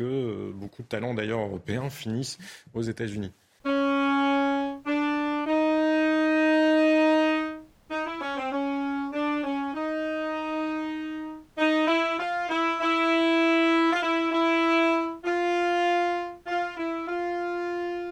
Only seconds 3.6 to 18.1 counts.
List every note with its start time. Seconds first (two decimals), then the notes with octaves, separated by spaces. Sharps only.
3.64 C#4
4.86 D4
5.46 D#4
7.91 D#4
8.06 E4
8.21 C#4
8.37 C4
8.52 C#4
9.13 D4
9.44 C#4
9.74 D#4
11.58 D#4
11.87 E4
12.19 F4
12.49 E4
12.80 E4
13.92 F4
14.02 E4
14.32 E4
15.24 F4
16.46 F4
16.77 E4
17.07 F4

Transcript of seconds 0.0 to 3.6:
euh, beaucoup de talents d'ailleurs européens finissent aux États-Unis.